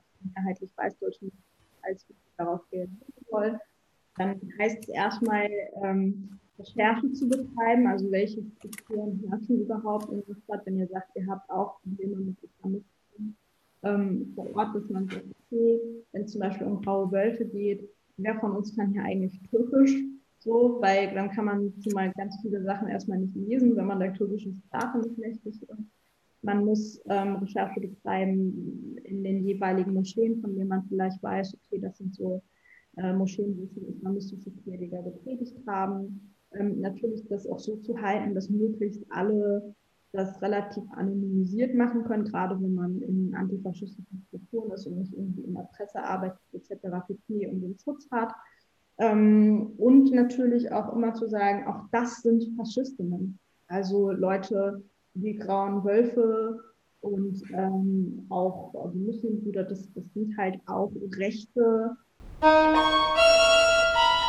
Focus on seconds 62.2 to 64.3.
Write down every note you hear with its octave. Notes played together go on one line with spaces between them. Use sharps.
D#4
C#6
E5 F6
A#5 B5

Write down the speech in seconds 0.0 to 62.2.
mehrheitlich Weißdeutschen als darauf reagieren soll. Dann heißt es erstmal, ähm, Recherchen zu betreiben, also welche Strukturen herrschen überhaupt in der Stadt, wenn ihr sagt, ihr habt auch Probleme mit Islamisten ähm, vor Ort, dass man sagt, okay, wenn es zum Beispiel um graue Wölfe geht, wer von uns kann hier eigentlich Türkisch? So, weil dann kann man zumal ganz viele Sachen erstmal nicht lesen, wenn man der türkischen Sprache nicht mächtig ist. Man muss ähm, Recherche betreiben in den jeweiligen Moscheen, von denen man vielleicht weiß, okay, das sind so äh, Moscheen, die viele islamistische Prediger gepredigt haben. Ähm, natürlich das auch so zu halten, dass möglichst alle das relativ anonymisiert machen können, gerade wenn man in antifaschistischen Strukturen ist und nicht irgendwie in der Presse arbeitet etc. pp. und den Schutz hat. Ähm, und natürlich auch immer zu sagen, auch das sind Faschistinnen. Also Leute, die grauen Wölfe und ähm, auch also Muslimbrüder, das, das sind halt auch rechte